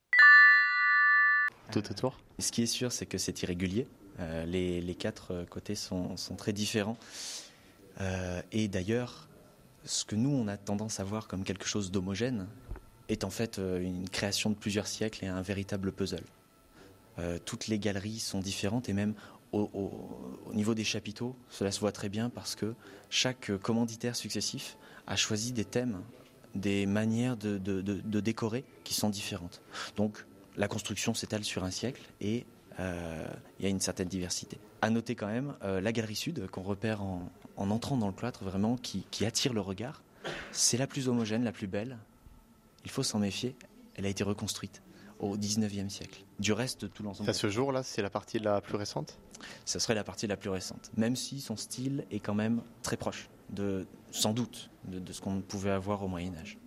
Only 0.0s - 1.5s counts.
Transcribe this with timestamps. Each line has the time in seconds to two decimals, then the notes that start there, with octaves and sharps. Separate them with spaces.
0.13 B6
0.19 D6 F#6 A6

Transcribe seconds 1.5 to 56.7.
tout Euh, autour? Ce qui est sûr, c'est que c'est irrégulier. Euh, les, les quatre euh, côtés sont, sont très différents. Euh, et d'ailleurs, ce que nous, on a tendance à voir comme quelque chose d'homogène est en fait euh, une création de plusieurs siècles et un véritable puzzle. Euh, toutes les galeries sont différentes et même au, au- au niveau des chapiteaux, cela se voit très bien parce que chaque commanditaire successif a choisi des thèmes, des manières de, décorer qui sont différentes. Donc la construction s'étale sur un siècle et euh, il y a une certaine diversité. À noter quand même euh, la galerie sud qu'on repère en, en entrant dans le cloître vraiment qui, qui attire le regard. C'est la plus homogène, la plus belle. Il faut s'en méfier. Elle a été reconstruite au 19e siècle. Du reste, tout l'ensemble, À ce jour là, c'est la partie la plus récente? ça serait la partie la plus récente. Même si son style est quand même très proche, de, sans doute, de, de ce qu'on pouvait avoir au Moyen Âge.